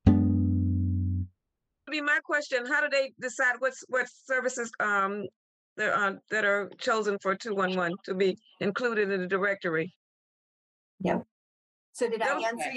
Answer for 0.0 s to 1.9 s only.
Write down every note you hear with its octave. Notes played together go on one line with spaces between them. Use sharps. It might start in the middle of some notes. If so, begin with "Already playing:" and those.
F#2 G#3 B3 D4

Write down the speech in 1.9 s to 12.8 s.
to be my question. How do they decide what's what services um that are that are chosen for two one one to be included in the directory? Yep. So did That i was- answer